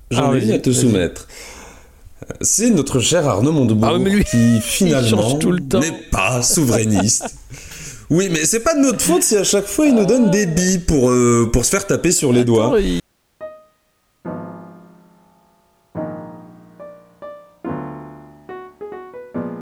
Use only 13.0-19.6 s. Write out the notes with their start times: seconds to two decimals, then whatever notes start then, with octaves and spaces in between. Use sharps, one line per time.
13.41 D#5
14.25 G#1 G#2 F3 B3
15.95 A#1 G#2 D#3 A#3
16.80 D5
17.22 D5
17.64 D2 D3 F#3 B3 F4
18.49 F#4
18.81 G#4
18.92 F#4
19.14 B4
19.34 A#2 F3 G#3 B3 D5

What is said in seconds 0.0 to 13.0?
J'en ai ah, à te soumettre. C'est notre cher Arnaud Montebourg ah, lui, qui, finalement, n'est pas souverainiste. Oui, mais c'est pas de notre faute si à chaque fois il nous donne des billes pour, euh, pour se faire taper sur les doigts.